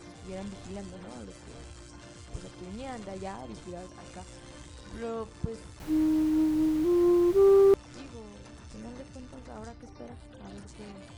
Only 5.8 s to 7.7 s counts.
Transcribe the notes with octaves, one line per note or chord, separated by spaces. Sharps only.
D#4
F4
G4